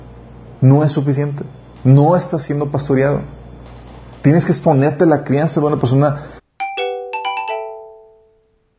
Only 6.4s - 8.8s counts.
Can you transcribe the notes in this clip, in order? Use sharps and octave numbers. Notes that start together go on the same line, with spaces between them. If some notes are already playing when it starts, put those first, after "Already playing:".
G5
G4 B4 F#5
A5
G5 B5
A5
A4 E5 G5 A5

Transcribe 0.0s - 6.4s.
no es suficiente. No estás siendo pastoreado. Tienes que exponerte a la crianza de una persona